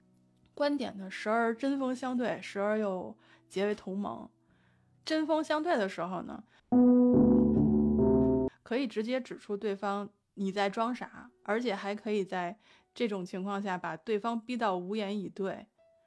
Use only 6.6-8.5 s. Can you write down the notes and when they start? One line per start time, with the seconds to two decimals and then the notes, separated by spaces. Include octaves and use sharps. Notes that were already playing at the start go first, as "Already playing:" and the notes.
6.72 B3
7.13 D2
7.56 D2
7.98 C3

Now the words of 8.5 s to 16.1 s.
可以直接指出对方。你在装傻，而且还可以在这种情况下把对方逼到无言以对，